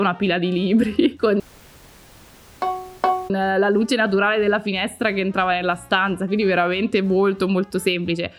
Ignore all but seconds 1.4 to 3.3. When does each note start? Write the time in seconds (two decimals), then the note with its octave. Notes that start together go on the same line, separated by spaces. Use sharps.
2.62 F#4
3.04 F#4